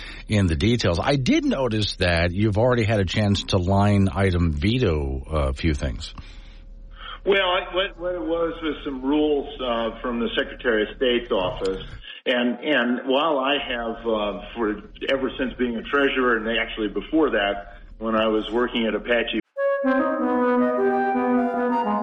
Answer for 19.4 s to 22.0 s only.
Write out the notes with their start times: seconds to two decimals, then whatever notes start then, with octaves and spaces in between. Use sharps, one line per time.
19.57 C#5
19.83 C4
19.98 D#4
20.19 B3
20.60 D#5
20.77 G4
20.91 G5
21.13 B3
21.36 F5
21.55 B3
21.70 A#5
21.85 G#3